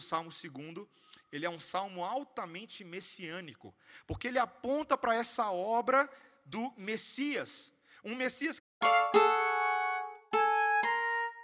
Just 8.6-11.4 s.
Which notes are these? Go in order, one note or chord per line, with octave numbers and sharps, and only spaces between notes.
A4 D5 F5 C#6
G#4 A4 F#5 G#5 C#6
A4 G#5
A#4 A#5 C6